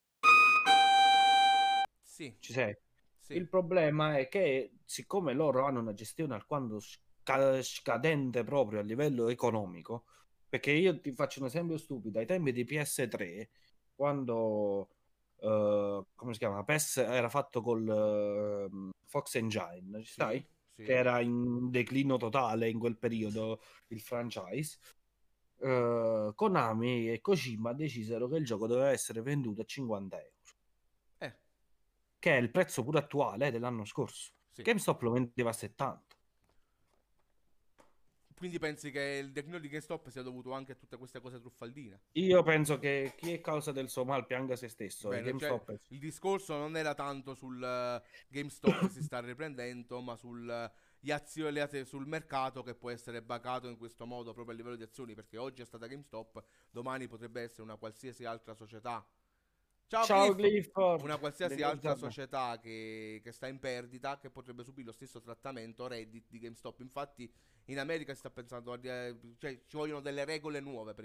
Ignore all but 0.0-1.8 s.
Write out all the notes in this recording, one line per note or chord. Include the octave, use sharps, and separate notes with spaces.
D#6
G5